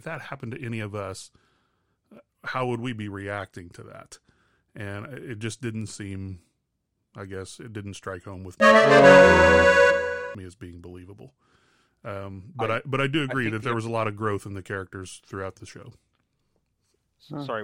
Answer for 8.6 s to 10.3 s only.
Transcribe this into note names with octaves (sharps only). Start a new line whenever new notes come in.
A3 C#5 D#5
D5 E5
C#3
C5 D5
F#3 B4 C#5
E2